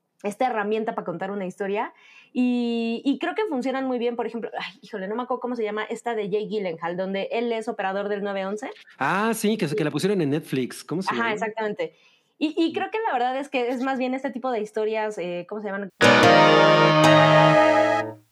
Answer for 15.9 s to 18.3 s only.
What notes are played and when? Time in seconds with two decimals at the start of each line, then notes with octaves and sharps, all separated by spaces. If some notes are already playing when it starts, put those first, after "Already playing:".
16.02 B2 F#3 G#3 B3 C#4 D#4 A#4 D5
16.23 D#3 F3
17.04 A2 D#5 E5 G#5 A#5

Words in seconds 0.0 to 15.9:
esta herramienta para contar una historia. Y, y, creo que funcionan muy bien. Por ejemplo, ay, híjole, no me acuerdo cómo se llama esta de Jay Gyllenhaal, donde él es operador del 911. Ah, sí, que, que la pusieron en Netflix. ¿Cómo se llama? Ajá, exactamente. Y, y, creo que la verdad es que es más bien este tipo de historias, eh, ¿cómo se llaman?